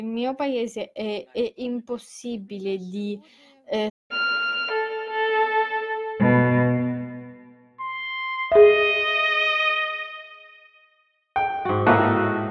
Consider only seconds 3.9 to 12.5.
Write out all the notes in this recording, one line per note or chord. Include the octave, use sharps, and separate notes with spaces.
F6
A4
A4
B2
C6
G#4 D#5 E5
G5
G#2 F#4
A2 A#3 F#4 B4 D#5 E5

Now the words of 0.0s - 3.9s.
mio paese è, è impossibile di eh,